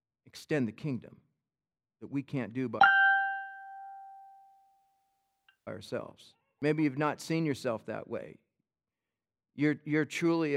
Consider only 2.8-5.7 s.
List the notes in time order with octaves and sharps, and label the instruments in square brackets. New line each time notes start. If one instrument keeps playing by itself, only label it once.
[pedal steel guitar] G5 F6 G6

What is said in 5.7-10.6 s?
ourselves. Maybe you've not seen yourself that way. You're, you're truly